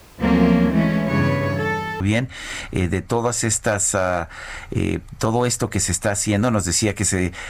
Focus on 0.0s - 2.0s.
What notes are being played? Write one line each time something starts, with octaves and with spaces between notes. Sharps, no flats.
D2 F3 F#3 A#3 C4 C#4
E3 G#3 A3 C#4
E2 G2 C#3 B4 C#5
A4